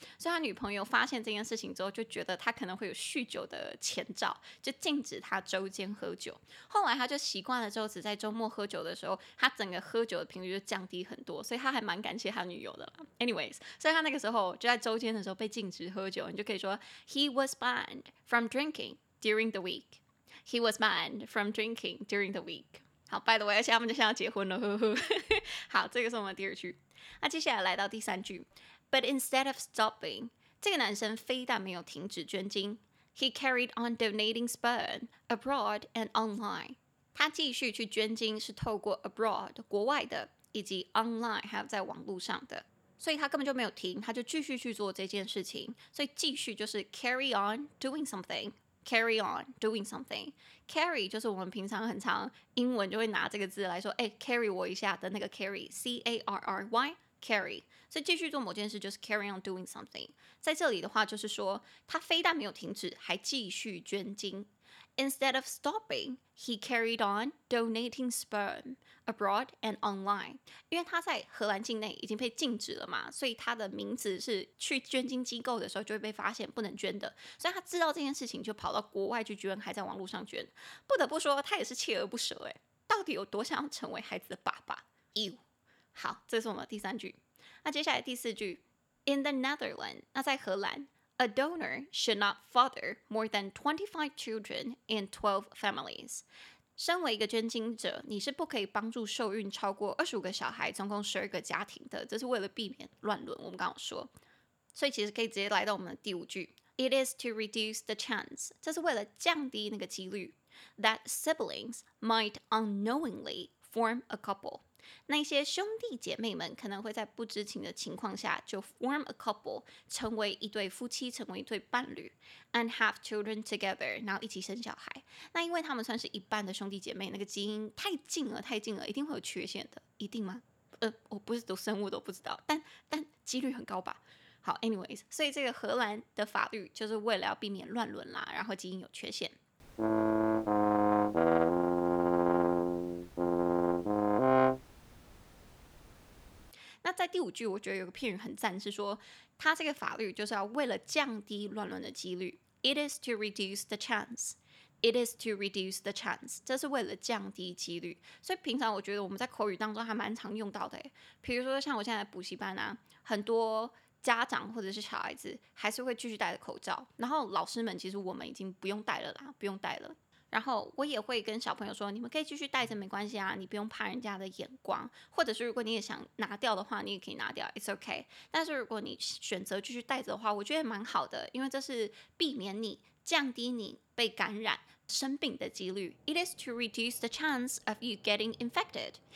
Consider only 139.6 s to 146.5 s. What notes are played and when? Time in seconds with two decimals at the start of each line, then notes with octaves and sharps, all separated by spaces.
139.79 A2
140.47 G#2
141.14 E2
141.48 F2
143.17 F2
143.85 G#2
144.19 C3